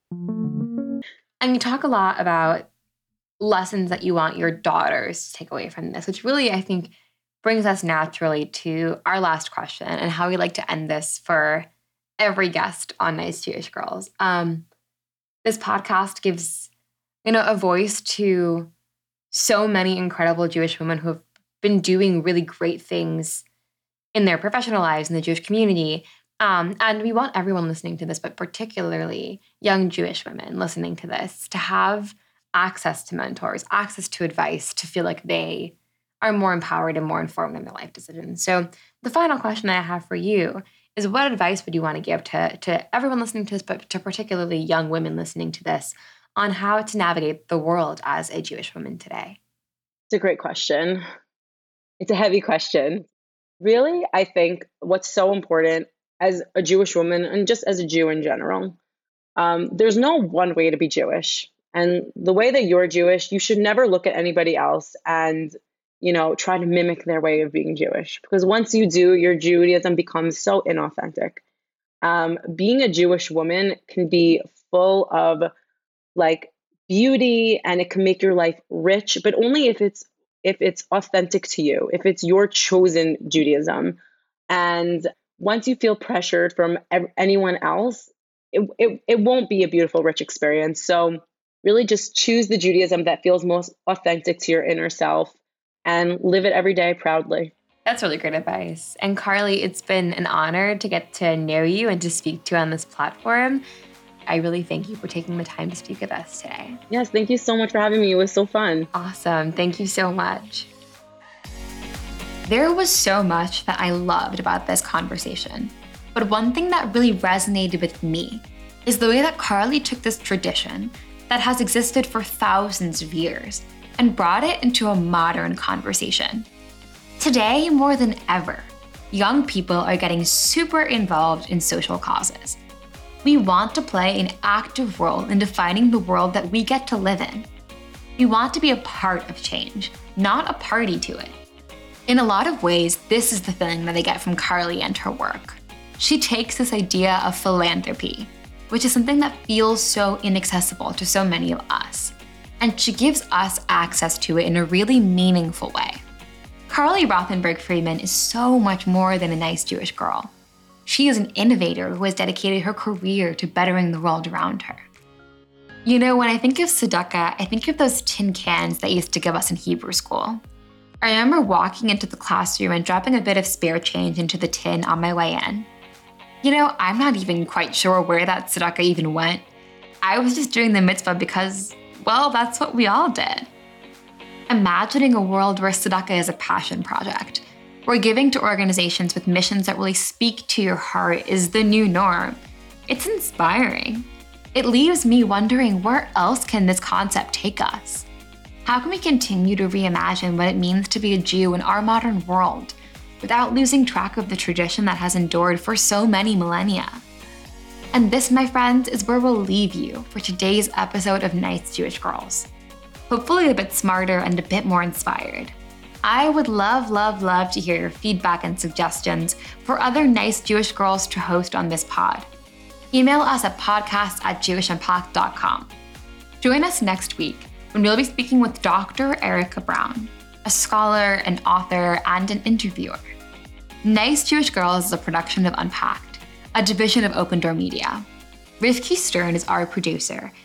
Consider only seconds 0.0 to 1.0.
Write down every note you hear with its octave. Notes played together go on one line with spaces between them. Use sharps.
F3
A3
D3
A#3
C#4